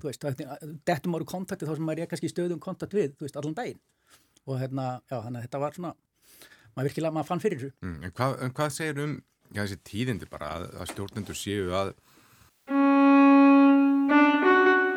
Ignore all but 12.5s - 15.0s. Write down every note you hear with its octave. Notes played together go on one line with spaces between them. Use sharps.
C#4
D4
F#4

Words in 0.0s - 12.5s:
þú veist, dettum maður kontakti þá sem maður er kannski stöðum kontakt við, þú veist, allan daginn. Og hérna, já, þannig að þetta var svona maður virkilega, maður fann fyrir þessu. Mm, en, hvað, en hvað segir um, já, þessi tíðindi bara að, að stjórnendur séu að